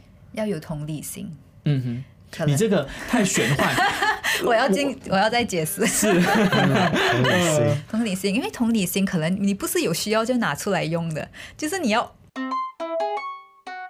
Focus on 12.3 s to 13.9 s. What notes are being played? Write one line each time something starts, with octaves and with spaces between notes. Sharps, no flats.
C4
C6
E4
G#4
C#6
F#4